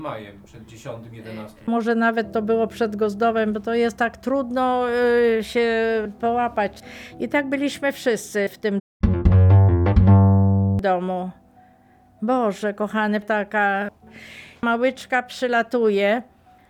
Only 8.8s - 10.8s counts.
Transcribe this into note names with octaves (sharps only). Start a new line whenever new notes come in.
F#2
F2
F2
F#2
G2
F2
G2
F#2
G2